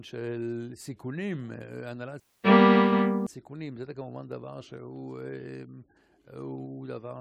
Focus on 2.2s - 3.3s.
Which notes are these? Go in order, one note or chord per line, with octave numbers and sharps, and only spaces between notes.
G3 A#3 B3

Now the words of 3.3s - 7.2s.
סיכונים, זה כמובן דבר שהוא uh, הוא דבר